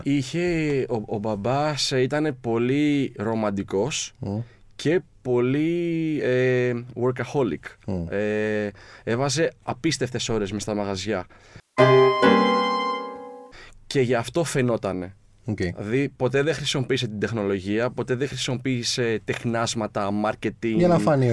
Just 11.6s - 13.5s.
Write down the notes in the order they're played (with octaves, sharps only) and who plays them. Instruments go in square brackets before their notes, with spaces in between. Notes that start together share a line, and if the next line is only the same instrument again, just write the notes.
[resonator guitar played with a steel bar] C3 G4 G#4 [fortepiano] D#5 [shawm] C6
[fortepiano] G3 A#3 [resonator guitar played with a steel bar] C4 C#4 B4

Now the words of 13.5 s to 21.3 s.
και γι' αυτό φαινότανε. Okay. Δηλαδή ποτέ δεν χρησιμοποίησε την τεχνολογία, ποτέ δεν χρησιμοποίησε τεχνάσματα, marketing, Για να φανεί ο